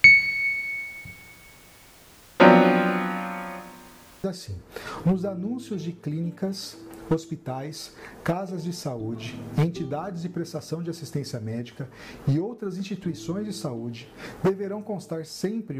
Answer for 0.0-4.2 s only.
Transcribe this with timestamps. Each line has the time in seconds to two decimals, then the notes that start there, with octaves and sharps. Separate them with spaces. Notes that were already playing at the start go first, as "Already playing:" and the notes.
0.04 C#7
2.40 F3 F#3 B3 C4 D4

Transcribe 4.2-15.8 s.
assim: nos anúncios de clínicas hospitais, casas de saúde, entidades de prestação de assistência médica e outras instituições de saúde deverão constar sempre